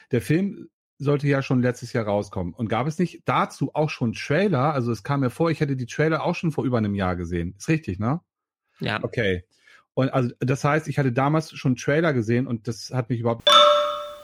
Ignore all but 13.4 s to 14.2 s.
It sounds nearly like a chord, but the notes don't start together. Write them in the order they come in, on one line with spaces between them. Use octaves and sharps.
D5 C#6 E6 D#6